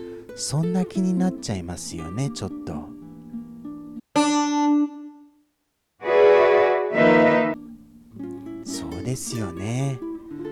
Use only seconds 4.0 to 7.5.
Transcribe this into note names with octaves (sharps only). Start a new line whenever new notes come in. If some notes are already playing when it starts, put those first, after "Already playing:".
D4
F#4 G#4 B4 D5 E5
D#3 F3 A#3 D#4 B4 E5